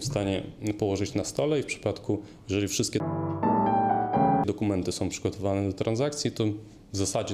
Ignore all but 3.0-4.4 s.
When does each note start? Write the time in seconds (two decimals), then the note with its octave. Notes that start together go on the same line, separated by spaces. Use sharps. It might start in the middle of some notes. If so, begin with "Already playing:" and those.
Already playing: G1 G2 E3
3.43 B1 A2 G3 A5
3.66 G5
3.89 F#5
4.13 E1 D2 C#3 F#3 G5